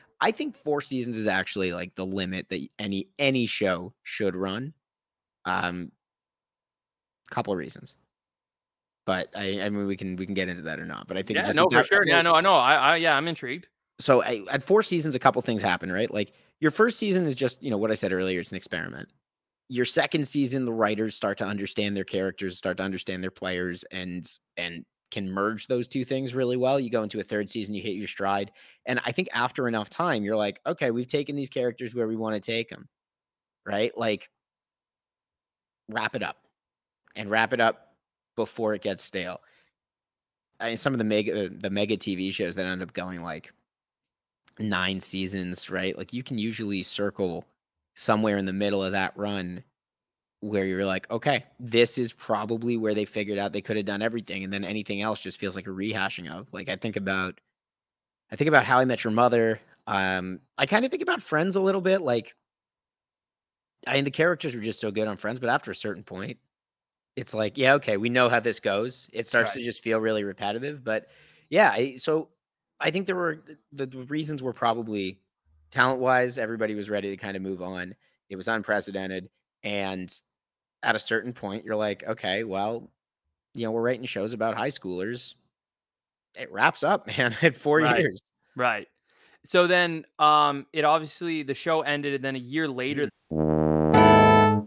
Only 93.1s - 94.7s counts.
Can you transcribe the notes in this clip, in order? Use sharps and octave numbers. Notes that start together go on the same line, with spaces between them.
D#2
G#2 B3 E4 A4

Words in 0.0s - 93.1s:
i think four seasons is actually like the limit that any any show should run um couple of reasons but i i mean we can we can get into that or not but i think Yeah, just no, for sure. Yeah, no, I know. I, I yeah, I'm intrigued. so I, at four seasons, a couple things happen, right? Like your first season is just, you know, what I said earlier, it's an experiment. Your second season, the writers start to understand their characters, start to understand their players, and and can merge those two things really well. You go into a third season, you hit your stride, and I think after enough time, you're like, okay, we've taken these characters where we want to take them, right? Like wrap it up, and wrap it up before it gets stale. I mean, some of the mega uh, the mega TV shows that end up going like nine seasons, right? Like you can usually circle somewhere in the middle of that run where you're like, okay, this is probably where they figured out they could have done everything, and then anything else just feels like a rehashing of. Like I think about, I think about How I Met Your Mother. Um, I kind of think about Friends a little bit. Like, I mean, the characters were just so good on Friends, but after a certain point, it's like, yeah, okay, we know how this goes. It starts to just feel really repetitive. But yeah, I, so I think there were the, the reasons were probably talent wise, everybody was ready to kind of move on. It was unprecedented. And at a certain point, you're like, okay, well, you know, we're writing shows about high schoolers. It wraps up, man, at four Right. years. Right. So then, um, it obviously the show ended, and then a year later Mhm.